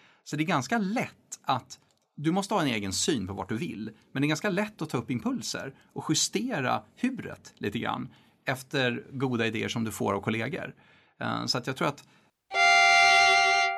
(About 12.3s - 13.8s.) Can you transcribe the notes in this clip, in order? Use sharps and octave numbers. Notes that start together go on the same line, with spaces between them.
G4 F5